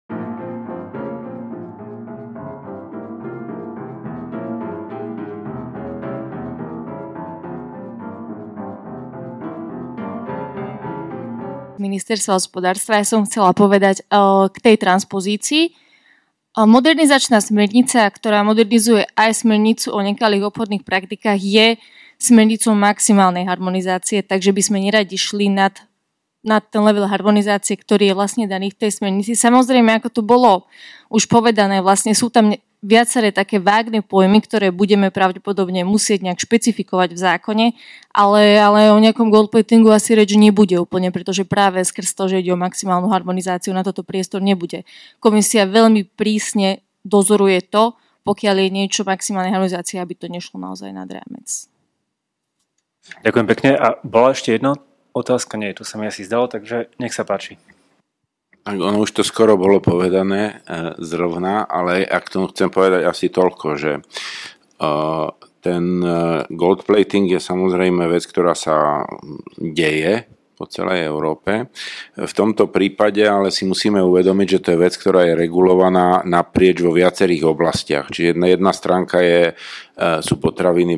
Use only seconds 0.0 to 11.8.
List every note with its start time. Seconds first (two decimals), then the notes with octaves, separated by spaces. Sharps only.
0.09 A#1 G#2 F3 A#3
0.37 A#2 F3 C4
0.65 G#1 G2 F3 C4
0.94 F2 C#3 F3 A#3 C#4
1.22 A#2 F3 C4
1.50 A#1 G#2 F3
1.79 A#1 A#2 G#3
2.07 C2 A#2 G#3
2.35 G1 F2 C#3
2.63 G2 G3 C4 E4 G4
2.92 G#2 G3 A#3 E4
3.20 C#2 C3 E3 A#3 F4
3.48 G#2 F3 A#3 E4 G#4
3.76 C#2 C3 E3
4.04 E1 E2 E3
4.32 A#2 F3 A#3 C#4 E4
4.61 G2 F3 G#3 E4
4.89 A#2 G#3 E4 G4
5.18 G#2 E3 G#3
5.45 E1 E2 C3
5.74 E1 E2 E3 G#3 C#4
6.02 C#2 C3 G3 C#4 E4
6.30 E1 E2 C3
6.58 F1 E2 C3 E3 A#3
6.86 F2 C#3 G3 C#4 E4
7.15 G1 F2 E3
7.43 E2 C#3 F3
7.71 A#2 G3 C4 G4
7.99 G2 E3 A#3 E4
8.28 A#1 G#2 E3 G#3
8.56 G#1 G2 G3 C4 G4
8.84 F1 E2 C3
9.13 C2 A#2 F3 C4
9.41 G#1 G#2 E3 A#3 E4
9.69 E2 C3 F3
9.97 G1 G2 G3 A#3
10.25 F2 C#3 G3 C4
10.54 C#2 C3 G3
10.82 F2 C#3 E3
11.10 A#2 F3 C4 G4
11.38 F2 C3 G3 C#4 G4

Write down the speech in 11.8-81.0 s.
ministerstva hospodárstva. Ja som chcela povedať k tej transpozícii Modernizačná smernica, ktorá modernizuje aj smernicu o nekalých obchodných praktikách, je smernicou maximálnej harmonizácie, takže by sme neradi šli nad, nad ten level harmonizácie, ktorý je vlastne daný v tej smernici. Samozrejme, ako tu bolo už povedané, vlastne sú tam viaceré také vágne pojmy, ktoré budeme pravdepodobne musieť nejak špecifikovať v zákone, ale, ale o nejakom goldplatingu asi reč nebude úplne, pretože práve skrz to, že ide o maximálnu harmonizáciu, na toto priestor nebude. Komisia veľmi prísne dozoruje to, pokiaľ je niečo maximálnej harmonizácie, aby to nešlo naozaj nad rámec. Ďakujem pekne. A bola ešte jedna otázka? Nie, to sa mi asi zdalo, takže nech sa páči. Ono už to skoro bolo povedané e, zrovna, ale ak tomu chcem povedať asi toľko, že e, ten e, gold plating je samozrejme vec, ktorá sa deje po celej Európe. V tomto prípade ale si musíme uvedomiť, že to je vec, ktorá je regulovaná naprieč vo viacerých oblastiach. Čiže jedna, jedna stránka je sú potraviny,